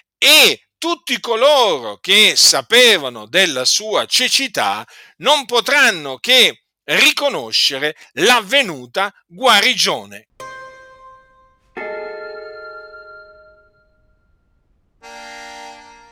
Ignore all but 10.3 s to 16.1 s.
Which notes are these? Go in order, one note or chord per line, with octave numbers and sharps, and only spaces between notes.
C5
F#4 G#4 A4 D#5 F6 A6
A#3 D4 G5